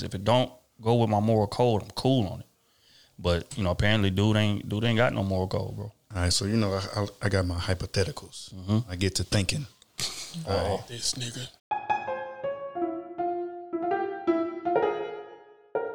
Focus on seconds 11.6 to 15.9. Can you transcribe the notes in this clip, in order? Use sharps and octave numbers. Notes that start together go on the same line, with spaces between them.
G#5
G#5
C5
C#5
F4
E4
F4
E4
F4
G4
E4
F4
A#4
G#4
A#4